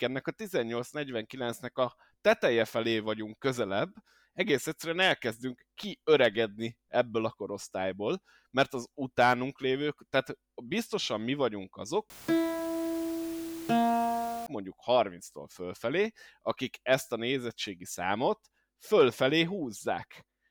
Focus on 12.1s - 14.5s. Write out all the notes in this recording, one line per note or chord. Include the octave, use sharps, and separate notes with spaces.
E4
A#3